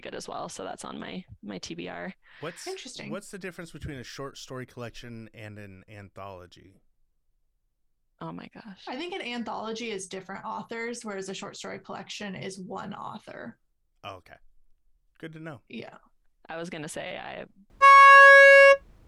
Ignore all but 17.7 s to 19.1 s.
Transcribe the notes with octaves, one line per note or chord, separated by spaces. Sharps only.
C#5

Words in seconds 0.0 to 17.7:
good as well. So that's on my my TBR. What's Interesting. What's the difference between a short story collection and an anthology? Oh my gosh. I think an anthology is different authors, whereas a short story collection is one author. Oh, okay, good to know. Yeah. I was gonna say I have